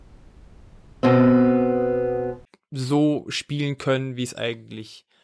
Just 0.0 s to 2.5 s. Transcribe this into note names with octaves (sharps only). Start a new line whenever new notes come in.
B2 B3 C4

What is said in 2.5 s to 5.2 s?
so spielen können, wie es eigentlich